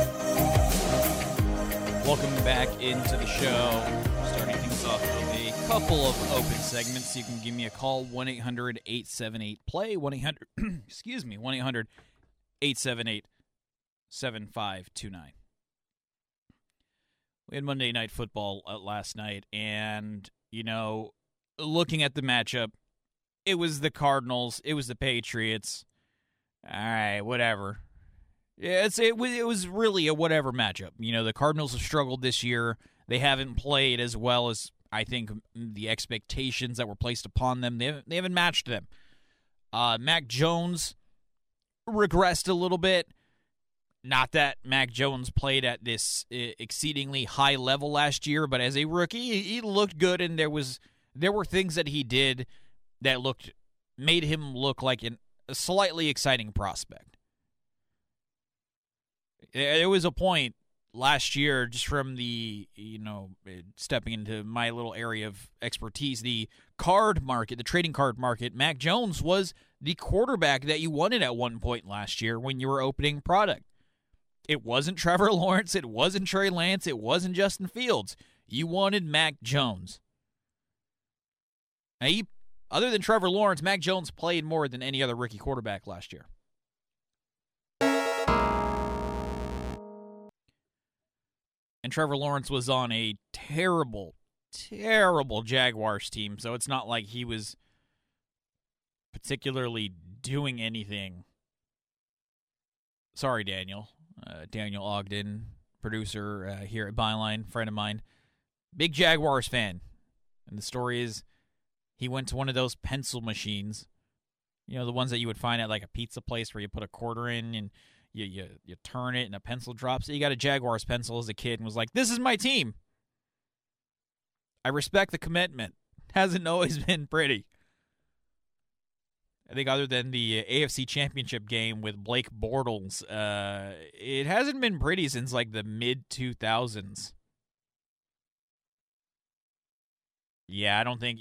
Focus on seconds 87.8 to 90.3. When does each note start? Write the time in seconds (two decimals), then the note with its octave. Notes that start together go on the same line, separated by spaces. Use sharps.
87.81 C#4 A#4 E5
88.27 B1 G#3 A#3 E4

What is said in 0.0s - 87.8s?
Welcome back into the show. Starting things off with a couple of open segments. You can give me a call 1 800 878 play. 1 800, excuse me, 1 800 878 7529. We had Monday Night Football uh, last night, and, you know, looking at the matchup, it was the Cardinals, it was the Patriots. All right, whatever. It's it was it was really a whatever matchup. You know, the Cardinals have struggled this year. They haven't played as well as I think the expectations that were placed upon them. They haven't, they haven't matched them. Uh, Mac Jones regressed a little bit. Not that Mac Jones played at this uh, exceedingly high level last year, but as a rookie, he looked good, and there was there were things that he did that looked made him look like an, a slightly exciting prospect. There was a point last year, just from the you know stepping into my little area of expertise, the card market, the trading card market. Mac Jones was the quarterback that you wanted at one point last year when you were opening product. It wasn't Trevor Lawrence, it wasn't Trey Lance, it wasn't Justin Fields. You wanted Mac Jones. Now, he, other than Trevor Lawrence, Mac Jones played more than any other rookie quarterback last year.